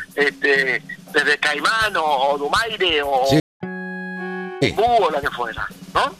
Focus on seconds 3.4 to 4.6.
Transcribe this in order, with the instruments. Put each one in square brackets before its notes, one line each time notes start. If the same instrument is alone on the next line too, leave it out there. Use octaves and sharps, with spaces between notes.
[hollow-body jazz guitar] F#3 [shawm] G#5
[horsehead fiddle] F#4 G5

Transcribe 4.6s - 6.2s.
Búho o la que fuera, ¿no?